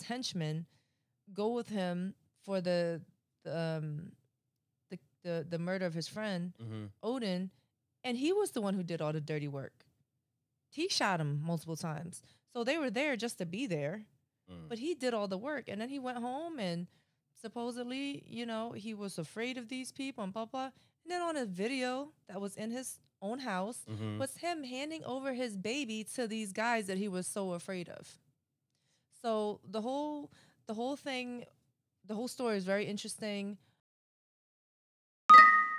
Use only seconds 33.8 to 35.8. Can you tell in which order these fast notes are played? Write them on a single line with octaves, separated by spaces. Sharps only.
D#6 B6 A#6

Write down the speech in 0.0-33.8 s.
henchmen go with him for the, the um the, the the murder of his friend Mm-hmm. Odin and he was the one who did all the dirty work he shot him multiple times. So they were there just to be there. Mm. but he did all the work. And then he went home and supposedly you know he was afraid of these people and blah blah. And then on a video that was in his own house Mhm. was him handing over his baby to these guys that he was so afraid of. So the whole the whole thing the whole story is very interesting